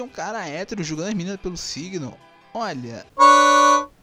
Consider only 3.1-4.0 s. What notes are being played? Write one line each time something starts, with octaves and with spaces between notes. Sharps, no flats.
D4 B4 C#5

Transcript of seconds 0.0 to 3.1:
um cara hétero julgando as meninas pelo signo. Olha,